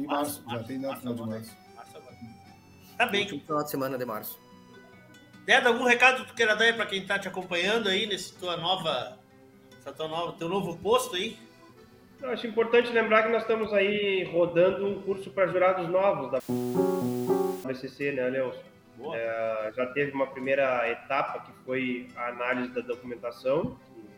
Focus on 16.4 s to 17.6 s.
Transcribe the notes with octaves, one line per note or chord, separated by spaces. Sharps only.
B2
F#3 C#4 G4
B2
F#3 C#4 G4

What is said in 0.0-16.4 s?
em março. março já tem data final de março. março agora. Tá bem. Final de semana de março. Deda, algum recado que tu queira dar aí para quem está te acompanhando aí nesse tua nova, essa tua nova, teu novo posto aí? Eu acho importante lembrar que nós estamos aí rodando um curso para jurados novos da